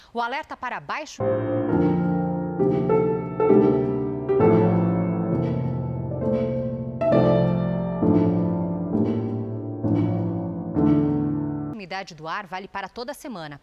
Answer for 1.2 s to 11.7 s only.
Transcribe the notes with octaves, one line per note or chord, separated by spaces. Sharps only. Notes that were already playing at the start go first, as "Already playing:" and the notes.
Already playing: A#1 A2 G3 A#3 C5
F2 D3 F3 A#3 A#4
D2 C3 F3 A#3 G4
A4
A4
D2 C3 G3 A#3 G4
G4
A1 A2 F3 A4
F1 F2 C3 E3 A#3
D5
C2 A#2 A3 C5
E5
C2 C3 F3 A3 D5
A1 G2 F3 A3
A#1 A2 G3 A#3
A1 G2 F3
E2 D3 A3